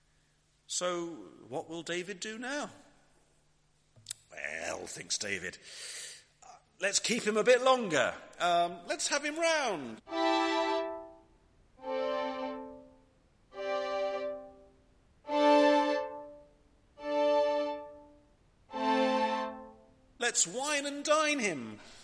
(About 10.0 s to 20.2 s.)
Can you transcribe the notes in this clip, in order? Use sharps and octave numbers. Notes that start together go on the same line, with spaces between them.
E4 G4 E5 A5
C4 A4 D5
C4 G4 D5
D4 A4 C5 A5
D4 A4 D5 A5
A3 C4 A4 C5 A5